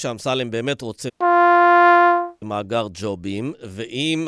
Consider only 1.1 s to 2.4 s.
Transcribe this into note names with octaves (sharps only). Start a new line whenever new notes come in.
F4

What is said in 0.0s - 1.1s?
שאמסלם באמת רוצה